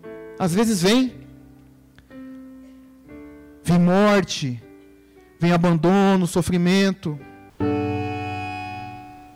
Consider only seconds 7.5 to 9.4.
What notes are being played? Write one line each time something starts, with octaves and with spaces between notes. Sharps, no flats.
G2 A#2 D4 F#4 A4 G#5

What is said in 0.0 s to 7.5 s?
Às vezes vem. Vem morte. Vem abandono, sofrimento.